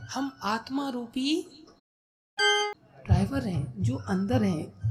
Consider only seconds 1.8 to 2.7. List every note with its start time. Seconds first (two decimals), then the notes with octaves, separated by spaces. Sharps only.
2.39 G#4 G6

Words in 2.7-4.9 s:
ड्राइवर हैं, जो अंदर हैं,